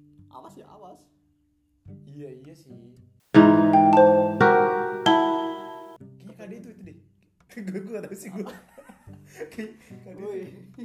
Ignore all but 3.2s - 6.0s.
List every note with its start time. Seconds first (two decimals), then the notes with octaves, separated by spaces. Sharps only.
3.34 G#2 E3 D#4
3.73 G5
3.93 C5 A5
4.40 F#4 G4 A#4
5.06 E4 F#5 A5 G7